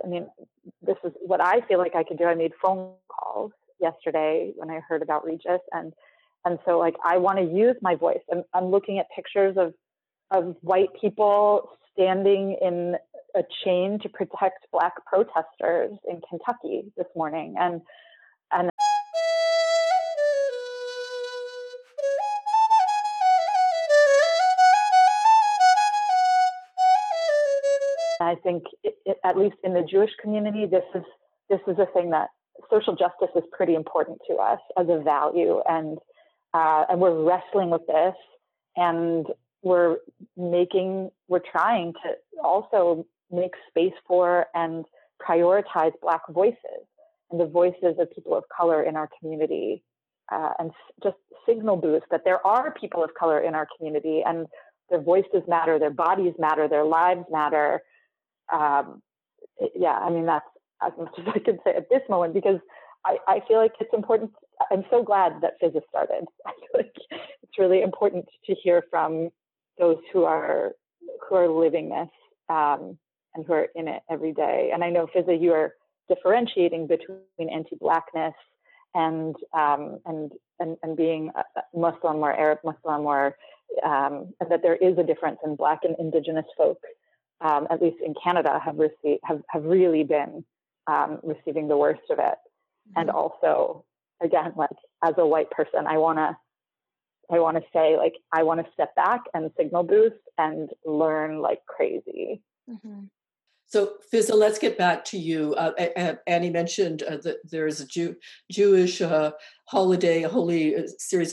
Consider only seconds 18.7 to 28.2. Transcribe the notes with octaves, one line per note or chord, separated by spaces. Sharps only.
G#5
E5
F#5
E5
D5
C#5
B4
D5
C#5
G#5
G#5
A5
A5
F#5
G#5
G#5
F#5
E5
G#5
F#5
E5
D5
C#5
D5
E5
F#5
F#5
G#5
F#5
G#5
A5
G#5
F#5
G#5
G#5
F#5
F#5
G#5
E5
D5
C#5
C#5
C#5
E5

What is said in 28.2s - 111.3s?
I think it, it, at least in the Jewish community, this is this is a thing that social justice is pretty important to us as a value, and uh, and we're wrestling with this, and we're making we're trying to also make space for and prioritize Black voices and the voices of people of color in our community, uh, and just signal boost that there are people of color in our community and their voices matter, their bodies matter, their lives matter. Um, yeah, I mean, that's as much as I can say at this moment because I, I feel like it's important. I'm so glad that Fizza's started. I feel like it's really important to hear from those who are who are living this um, and who are in it every day. And I know, Fizza, you are differentiating between anti-blackness and um, and, and and being Muslim or Arab Muslim, or um, and that there is a difference in Black and Indigenous folk, um, at least in Canada, have received have have really been um, receiving the worst of it. Mm-hmm. And also, again, like as a white person, I want to I want to say like I want to step back and signal boost and learn like crazy. Mm-hmm. So, Fizza, let's get back to you. Uh, Annie mentioned uh, that there is a Jew, Jewish uh, holiday, a holy a series